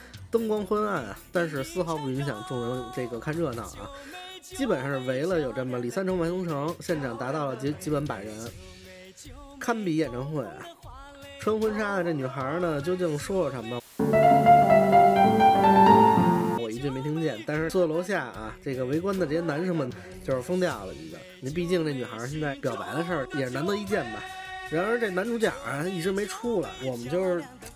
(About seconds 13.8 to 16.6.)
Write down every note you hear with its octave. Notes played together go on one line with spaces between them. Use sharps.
D2
E5
F5
D2
F5
G3
E5
G3 F5
G5
A2
G5
G3
A5
A5
A2 A#5
F3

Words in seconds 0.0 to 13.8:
灯光昏暗啊，但是丝毫不影响众人这个看热闹啊。基本上是围了有这么里三层外三层，现场达到了基基本百人。堪比演唱会啊！穿婚纱的这女孩呢，究竟说了什么？